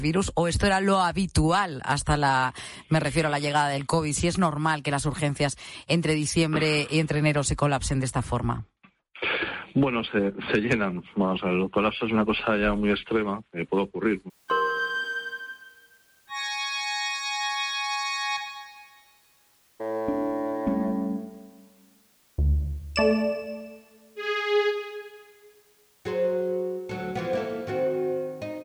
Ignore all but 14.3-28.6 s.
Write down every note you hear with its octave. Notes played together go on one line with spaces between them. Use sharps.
A#4 C6 G6
G#5 C#6 A#6
A2
D4
G3 A3 C#4
D2
A3 D5 E7
G#4
F#3 G#4 C5
D2 F#3 A4
E3 F3 B3
A#3 E4 A4
D#3 C4 F#4
D#4